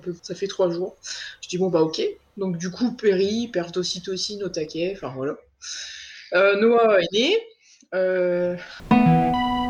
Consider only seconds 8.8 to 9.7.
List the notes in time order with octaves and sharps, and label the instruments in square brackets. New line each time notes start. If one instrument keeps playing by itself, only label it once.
[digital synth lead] A3 [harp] B3
[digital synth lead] E3
B5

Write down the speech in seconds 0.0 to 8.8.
ça fait trois jours. Je dis bon bah ok. Donc du coup, péri, perte d'ocytocine au taquet, enfin voilà. Noah est né.